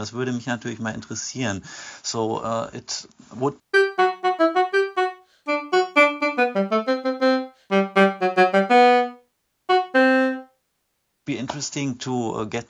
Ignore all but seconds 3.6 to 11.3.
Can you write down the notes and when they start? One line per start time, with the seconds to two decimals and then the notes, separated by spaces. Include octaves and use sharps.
3.74 G4
3.98 F#4
4.24 F#4
4.40 E4
4.56 F#4
4.73 G4
4.97 F#4
5.48 D4
5.73 F#4
5.96 D4
6.22 D4
6.38 B3
6.55 G3
6.71 A3
6.87 C4
7.04 C4
7.21 C4
7.71 G3
7.96 G3
8.21 F#3
8.37 F#3
8.53 G3
8.70 B3
9.69 F#4
9.95 C4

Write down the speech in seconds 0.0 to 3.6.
das würde mich natürlich mal interessieren. So uh, it would